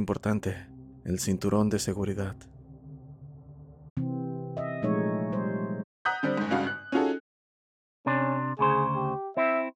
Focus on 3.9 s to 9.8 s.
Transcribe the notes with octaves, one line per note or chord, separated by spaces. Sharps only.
C3 E3 C4
D#5 E5
A#2 F3 G#3 A3 D#4 C#5
G3 C5
F#5 A#5 D#6 F#6 G6 B6
D3 G3 C4
F#1 G#2
G#1 G2 C#3 F#4 F5
F#6
C#4 D#4 F4 F#4 G#4 A4
C3 C#4 D4
D2 C#3 G#4 C5
G4
C4 E4 E5